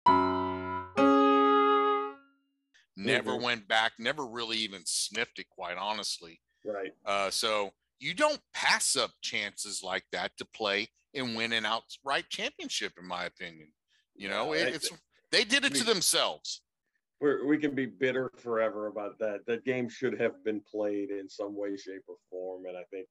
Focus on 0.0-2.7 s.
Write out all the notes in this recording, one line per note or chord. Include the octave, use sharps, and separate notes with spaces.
F#2 B5
C#4 G#4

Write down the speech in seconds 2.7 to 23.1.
never mm-hmm. went back, never really even sniffed it, quite honestly. Right. Uh, so you don't pass up chances like that to play and win an outright championship, in my opinion. You know, it, it's they did it to themselves. We we can be bitter forever about that. That game should have been played in some way, shape, or form, and I think